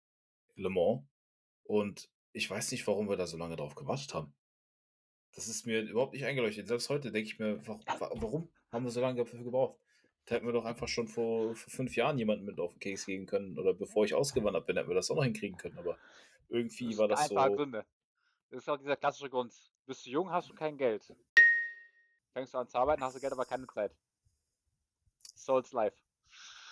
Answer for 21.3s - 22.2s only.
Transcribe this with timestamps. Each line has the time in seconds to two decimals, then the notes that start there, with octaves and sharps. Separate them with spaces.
21.37 A#6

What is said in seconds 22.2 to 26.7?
Fängst du an zu arbeiten, hast du Geld, aber keine Zeit. Souls Life.